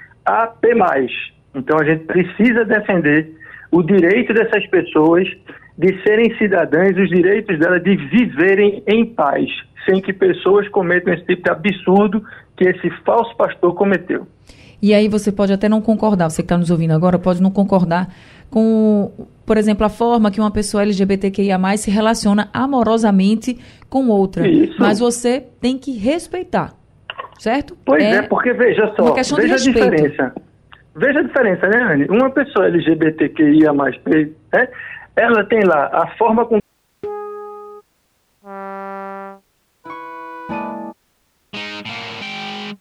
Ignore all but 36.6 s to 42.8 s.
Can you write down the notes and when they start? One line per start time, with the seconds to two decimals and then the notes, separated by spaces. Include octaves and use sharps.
37.04 G#4
38.44 G3
39.85 E4 B4 C#6
40.49 G#3 A#3 E4 D5 A5 D#7
41.54 G#3 D#4
41.86 A2 A#3
42.21 G#3 G5